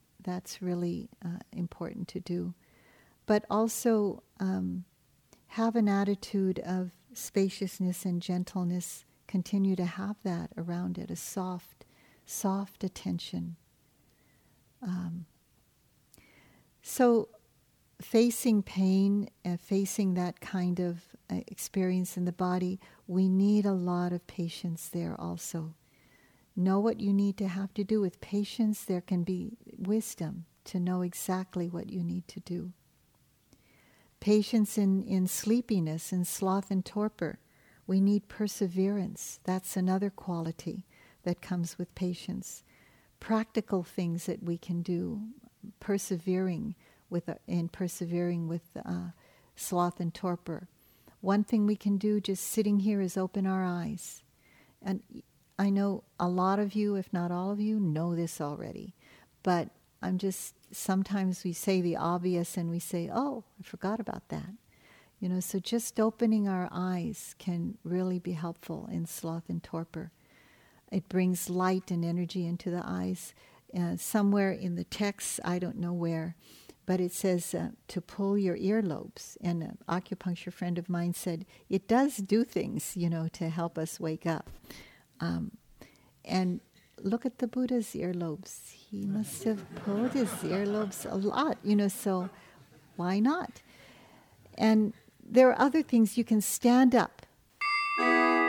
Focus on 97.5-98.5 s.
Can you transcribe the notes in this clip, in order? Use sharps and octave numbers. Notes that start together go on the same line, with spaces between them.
D6 C7 C#7
B3 E4 G#4 G#6 B6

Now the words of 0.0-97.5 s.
That's really uh, important to do. But also um, have an attitude of spaciousness and gentleness. Continue to have that around it, a soft, soft attention. Um, so, facing pain, uh, facing that kind of uh, experience in the body, we need a lot of patience there also. Know what you need to have to do. With patience, there can be wisdom to know exactly what you need to do. Patience in, in sleepiness and sloth and torpor. We need perseverance. That's another quality that comes with patience. Practical things that we can do, persevering with in persevering with uh, sloth and torpor. One thing we can do just sitting here is open our eyes. And I know a lot of you, if not all of you, know this already. But I'm just, sometimes we say the obvious and we say, oh, I forgot about that. You know, so just opening our eyes can really be helpful in sloth and torpor. It brings light and energy into the eyes. Uh, somewhere in the text, I don't know where, but it says uh, to pull your earlobes. And an acupuncture friend of mine said it does do things, you know, to help us wake up. Um, and look at the Buddha's earlobes. He must have pulled his earlobes a lot, you know, so why not? And there are other things you can stand up.